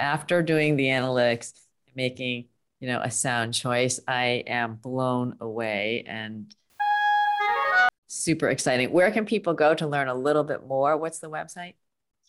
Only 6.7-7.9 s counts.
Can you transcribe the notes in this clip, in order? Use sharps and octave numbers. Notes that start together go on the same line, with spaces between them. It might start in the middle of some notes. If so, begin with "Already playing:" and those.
G#5
G#5
G#4
A#4
C#5
D#5
F#5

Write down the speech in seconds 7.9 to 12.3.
super exciting. Where can people go to learn a little bit more? What's the website?